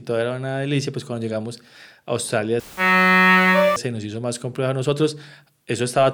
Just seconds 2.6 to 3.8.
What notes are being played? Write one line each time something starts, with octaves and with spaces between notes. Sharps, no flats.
F#3
D5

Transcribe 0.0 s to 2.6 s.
y todo era una delicia, pues cuando llegamos a Australia